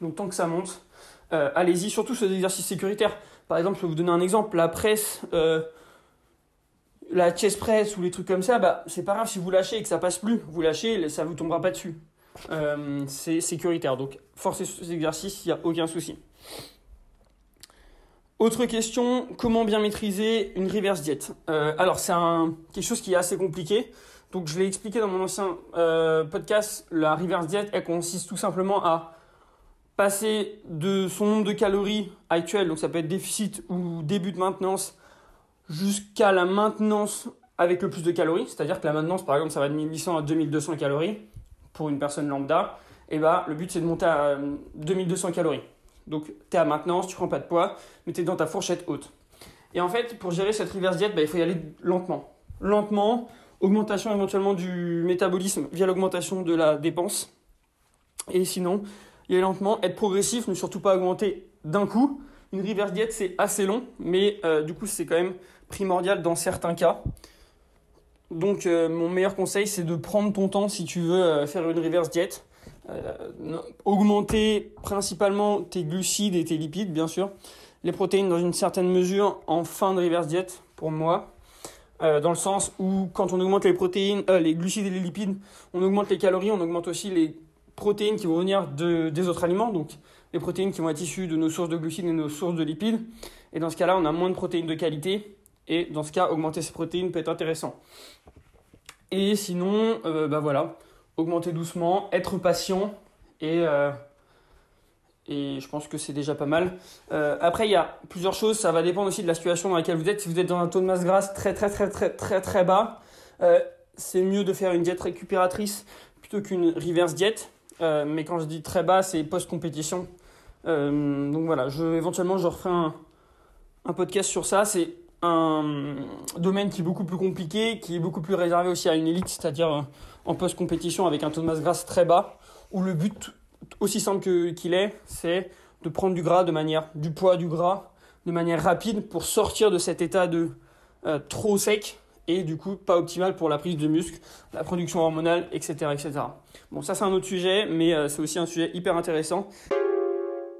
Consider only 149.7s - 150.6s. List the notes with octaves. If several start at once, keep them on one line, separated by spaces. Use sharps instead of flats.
F4 G4 G#4 C#5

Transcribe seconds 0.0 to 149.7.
Donc tant que ça monte, euh, allez-y, surtout sur des exercices sécuritaires. Par exemple, je vais vous donner un exemple, la presse, euh, la chest press ou les trucs comme ça, bah c'est pas grave si vous lâchez et que ça passe plus. Vous lâchez, ça vous tombera pas dessus. Euh, c'est sécuritaire. Donc, forcer ces exercices, il n'y a aucun souci. Autre question, comment bien maîtriser une reverse diète? Euh, Alors, c'est quelque chose qui est assez compliqué. Donc, je l'ai expliqué dans mon ancien euh, podcast. La reverse diète, elle consiste tout simplement à passer de son nombre de calories actuel, donc ça peut être déficit ou début de maintenance, jusqu'à la maintenance avec le plus de calories. C'est-à-dire que la maintenance, par exemple, ça va de 1800 à 2200 calories pour une personne lambda, et eh bah, ben, le but c'est de monter à 2200 euh, calories. Donc tu es à maintenance, tu prends pas de poids, mais tu es dans ta fourchette haute. Et en fait, pour gérer cette reverse diète, bah, il faut y aller lentement. Lentement, augmentation éventuellement du métabolisme via l'augmentation de la dépense. Et sinon, y aller lentement, être progressif, ne surtout pas augmenter d'un coup. Une reverse diète, c'est assez long, mais euh, du coup, c'est quand même primordial dans certains cas. Donc euh, mon meilleur conseil c'est de prendre ton temps si tu veux euh, faire une reverse diète. augmenter principalement tes glucides et tes lipides, bien sûr. Les protéines dans une certaine mesure en fin de reverse diet pour moi. dans le sens où quand on augmente les protéines, les glucides et les lipides, on augmente les calories, on augmente aussi les protéines qui vont venir de, des autres aliments, donc les protéines qui vont être issues de nos sources de glucides et nos sources de lipides. Et dans ce cas-là, on a moins de protéines de qualité. Et dans ce cas, augmenter ces protéines peut être intéressant. Et sinon, euh, bah voilà, augmenter doucement, être patient et euh, et je pense que c'est déjà pas mal. Euh, après, il y a plusieurs choses. Ça va dépendre aussi de la situation dans laquelle vous êtes. Si vous êtes dans un taux de masse grasse très très très très très très bas, c'est mieux de faire une diète récupératrice plutôt qu'une reverse diète. mais quand je dis très bas, c'est post-compétition. donc voilà, éventuellement, je referai un, un podcast sur ça. C'est un domaine qui est beaucoup plus compliqué, qui est beaucoup plus réservé aussi à une élite, c'est-à-dire euh, en post-compétition avec un taux de masse grasse très bas, où le but, aussi simple qu'il est, c'est de prendre du gras de manière, du poids, du gras, de manière rapide pour sortir de cet état de euh, trop sec et du coup pas optimal pour la prise de muscle, la production hormonale, etc. etc. Bon ça c'est un autre sujet, mais euh, c'est aussi un sujet hyper intéressant.